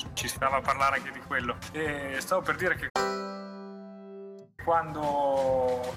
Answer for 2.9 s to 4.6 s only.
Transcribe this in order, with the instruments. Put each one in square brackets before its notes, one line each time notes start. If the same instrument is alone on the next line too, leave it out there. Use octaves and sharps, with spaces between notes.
[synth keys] G3 E5 [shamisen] C4 [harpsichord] G4 B4